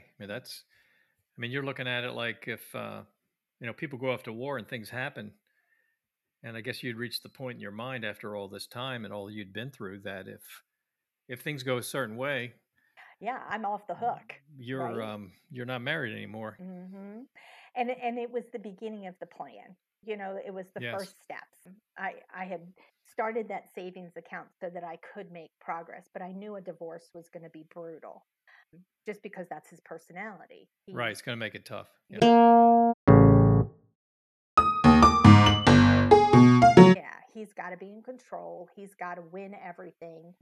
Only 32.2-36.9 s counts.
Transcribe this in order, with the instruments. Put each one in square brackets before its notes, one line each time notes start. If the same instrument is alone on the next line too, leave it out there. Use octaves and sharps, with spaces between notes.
[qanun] A#3
[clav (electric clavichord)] A1 C#3
[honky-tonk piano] D#6
D#2
D6
G#2
F#7
G1
G#4
B2
F5
F#3